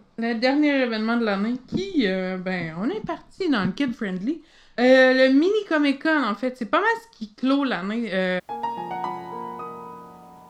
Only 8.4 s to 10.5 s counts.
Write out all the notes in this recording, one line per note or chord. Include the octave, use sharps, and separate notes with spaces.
A#3 G#5
A#5
F3 G#5
F#5
F3 B5
A#3
A#3 D#6